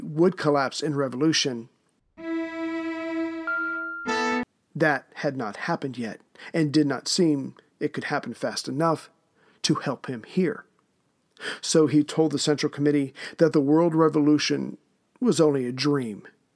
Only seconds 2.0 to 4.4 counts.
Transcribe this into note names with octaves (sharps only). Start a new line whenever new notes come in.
E4
F6
B3 E4 A4